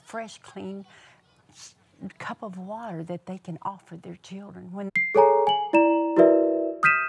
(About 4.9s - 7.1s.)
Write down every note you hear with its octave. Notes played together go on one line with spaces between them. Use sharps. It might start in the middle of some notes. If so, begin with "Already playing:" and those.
C7
G#4 A4 C#5 G#5 A#5
G#5 F#7
E4 D5 A#5 E7
E4 F#4 A#4 B4 D5 E5
D#6 F6 G6 B6 D#7 E7